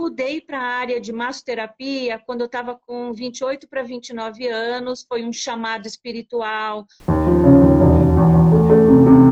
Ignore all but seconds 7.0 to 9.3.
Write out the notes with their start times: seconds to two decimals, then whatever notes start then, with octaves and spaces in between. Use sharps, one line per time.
7.08 D#2
7.27 F3
7.44 C#3
7.62 D#2
7.80 E1
7.98 E1
8.17 E2
8.34 E2
8.52 A3
8.70 A3
8.88 C3
9.06 C3